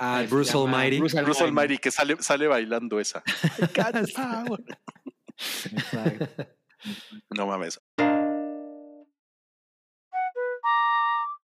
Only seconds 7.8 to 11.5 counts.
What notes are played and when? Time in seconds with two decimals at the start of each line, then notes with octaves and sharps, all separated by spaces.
7.98 D4 A#4 D#5 F5
10.12 F#5
10.35 B4
10.64 A#5 D6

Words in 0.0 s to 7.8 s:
Ah, Bruce Almighty. Bruce Bruce Almighty, que sale, sale bailando esa. Exacto. No mames.